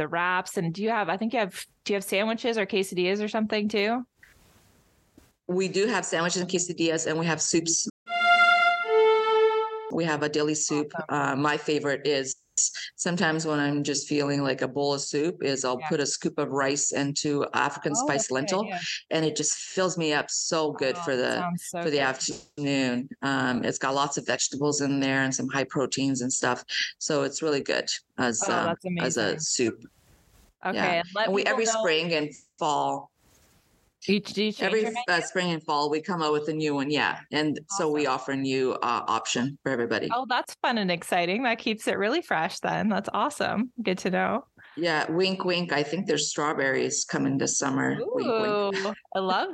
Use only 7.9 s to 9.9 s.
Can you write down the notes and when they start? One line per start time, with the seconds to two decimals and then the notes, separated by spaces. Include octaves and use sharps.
8.13 F5
8.87 A4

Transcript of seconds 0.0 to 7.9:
the wraps. And do you have? I think you have. Do you have sandwiches or quesadillas or something too? We do have sandwiches and quesadillas, and we have soups.